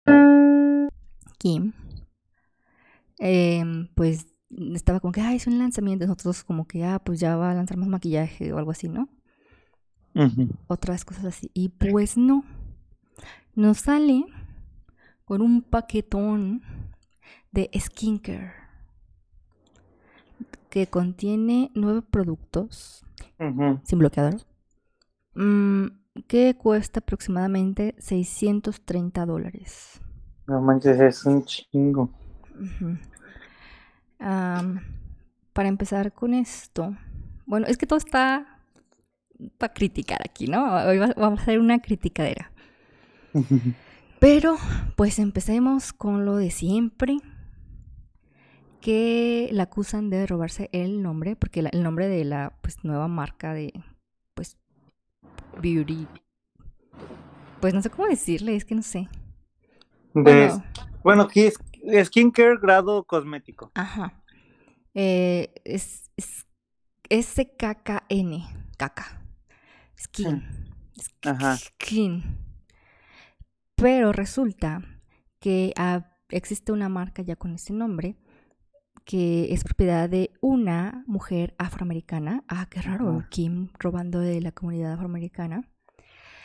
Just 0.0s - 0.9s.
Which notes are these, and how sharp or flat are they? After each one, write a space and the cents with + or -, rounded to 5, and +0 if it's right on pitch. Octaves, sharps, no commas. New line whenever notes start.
D4 -45